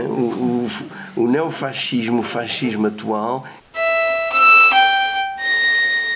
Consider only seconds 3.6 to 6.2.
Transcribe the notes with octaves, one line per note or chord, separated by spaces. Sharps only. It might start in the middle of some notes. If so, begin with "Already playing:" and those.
E5
E6
G5
A#6